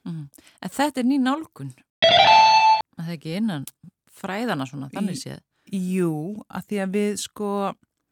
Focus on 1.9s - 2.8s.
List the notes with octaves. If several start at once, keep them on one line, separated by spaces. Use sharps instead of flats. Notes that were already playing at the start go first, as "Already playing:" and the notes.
E5
F5
G5
A5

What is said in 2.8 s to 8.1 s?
að það ekki innan fræðana svona, þannig séð. Jú, að því að við sko